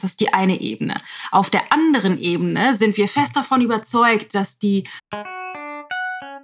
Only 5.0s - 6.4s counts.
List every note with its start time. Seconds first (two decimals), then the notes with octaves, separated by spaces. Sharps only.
5.13 G#3
5.25 F#4
5.55 D4
5.91 F#5
6.22 C#4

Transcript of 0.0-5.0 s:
Das ist die eine Ebene. Auf der anderen Ebene sind wir fest davon überzeugt, dass die